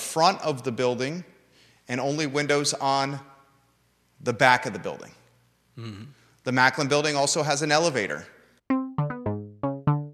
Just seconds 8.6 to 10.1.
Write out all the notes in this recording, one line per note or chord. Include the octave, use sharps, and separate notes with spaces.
C4
D3
B3
G#2
C#3
D3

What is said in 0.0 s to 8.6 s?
front of the building and only windows on the back of the building. Mm-hmm. The Macklin building also has an elevator